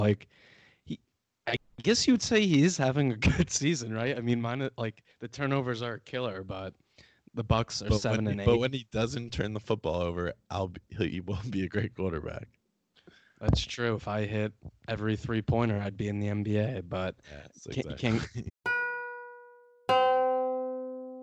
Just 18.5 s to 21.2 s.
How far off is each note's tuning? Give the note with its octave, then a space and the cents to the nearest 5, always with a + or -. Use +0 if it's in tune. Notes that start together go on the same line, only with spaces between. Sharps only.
B4 -30
C4 -30